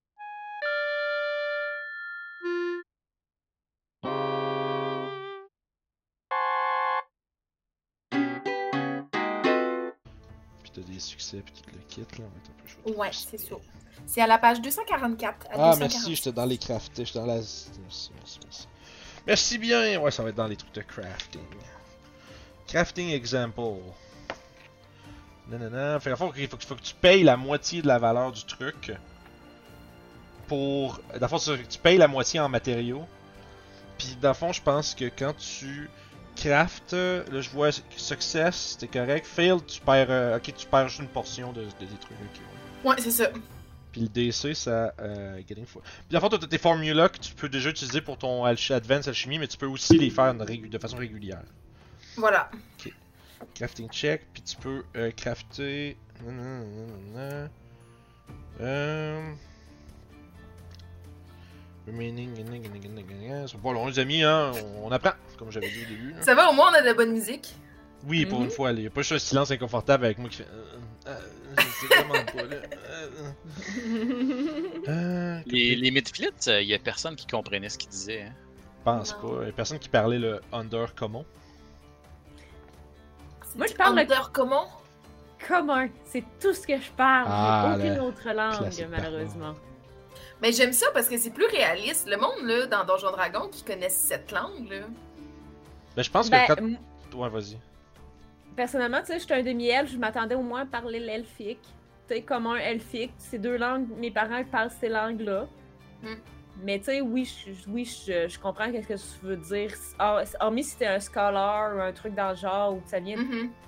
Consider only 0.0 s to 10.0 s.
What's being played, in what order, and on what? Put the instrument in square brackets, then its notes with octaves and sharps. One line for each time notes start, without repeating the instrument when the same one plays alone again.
[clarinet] G#5
[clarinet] D5 [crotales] F6 A6
[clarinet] F4
[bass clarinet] C#3 [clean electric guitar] C4 D#4 F4 [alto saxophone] G4
[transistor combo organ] C5 F#5 G#5 A5 C6 C#6
[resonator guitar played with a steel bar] B2 B3 C#4 G4
G4 B4
C#3 B3 C#4 C#5
G#3 A#3 D#4 F#4 G4
C4 F4 F#4 A4 B4 D#5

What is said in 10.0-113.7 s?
Puis t'as des succès, puis tout le kit, là. Un peu. Ouais, c'est ça. C'est à la page 244. À Ah, 246. merci, j'étais dans les craftés, j'étais dans la. Merci, merci, merci. Merci bien! Ouais, ça va être dans les trucs de crafting. Crafting example. Non, non, non. Fait fait, il faut, que- faut que tu payes la moitié de la valeur du truc. Pour. C'est- tu payes la moitié en matériaux. Puis, dans le fond, je pense que quand tu craftes, là, je vois success, c'était correct. Fail, tu perds. euh, ok, tu perds juste une portion de, de- des trucs. ok, ouais. Ouais, c'est ça. Puis le DC, ça. Euh, getting for... Puis en fait, t'as tes formulas que tu peux déjà utiliser pour ton Advanced Alchemy, mais tu peux aussi les faire de, façon régulière. Voilà. Crafting check, puis tu peux euh, crafter. Euh... Remaining. C'est pas long, les amis, hein. On, apprend, comme j'avais dit au début. là. Ça va, au moins, on a de la bonne musique. Oui, pour Mhm. une fois, il n'y a pas juste un silence inconfortable avec moi qui fait. Euh, euh, je sais vraiment pas, là. Euh, euh. Euh, Les, les midflits, il y a personne qui comprenait ce qu'ils disaient. Hein. Je pense Non. pas. Il y a personne qui parlait le under common. Moi, je parle le- Under comment? Commun, c'est tout ce que je parle. Ah, J'ai aucune le autre langue, classique malheureusement. Mais j'aime ça parce que c'est plus réaliste. Le monde, là, dans Donjon Dragon, qui connaissent cette langue, là. Mais je pense Ben, que quand. m- Ouais, vas-y. personnellement, tu sais, j'étais un demi-elfe, je m'attendais au moins à parler l'elfique. Tu sais, commun, elfique, ces deux langues, mes parents parlent ces langues-là. Mm. Mais tu sais, oui, je, oui je, je comprends qu'est-ce que tu veux dire. Hor- Hormis si t'es un scholar ou un truc dans le genre, ou que ça vient de Mhm.